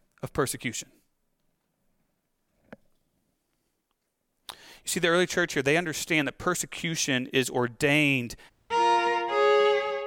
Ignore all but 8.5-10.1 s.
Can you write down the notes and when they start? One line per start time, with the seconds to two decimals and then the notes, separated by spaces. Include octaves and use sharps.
8.71 F4 A#4
9.30 G#4 C#5